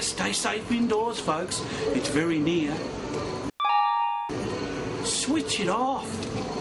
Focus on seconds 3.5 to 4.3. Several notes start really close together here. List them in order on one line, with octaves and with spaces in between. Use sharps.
D6 G#5 A#5